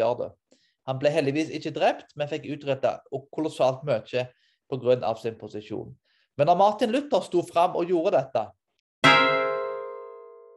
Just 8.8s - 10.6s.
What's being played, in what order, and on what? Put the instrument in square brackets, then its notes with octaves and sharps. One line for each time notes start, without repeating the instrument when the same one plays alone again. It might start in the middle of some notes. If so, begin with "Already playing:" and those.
[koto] G#4 A#4 C5 E5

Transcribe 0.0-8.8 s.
gjøre det. Han ble heldigvis ikke drept, men fikk utretta kolossalt mye pga. sin posisjon. Men når Martin Luther sto fram og gjorde dette,